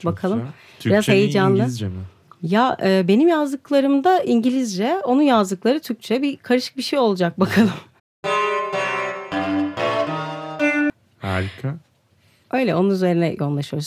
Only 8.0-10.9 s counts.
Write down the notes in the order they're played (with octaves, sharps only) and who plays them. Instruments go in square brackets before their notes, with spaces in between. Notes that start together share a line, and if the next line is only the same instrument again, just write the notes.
[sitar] G3 G#3
C3 F#3 G3
F#2
A2 A3
D#3
D4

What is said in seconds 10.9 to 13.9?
Harika. Öyle onun üzerine yoğunlaşıyoruz.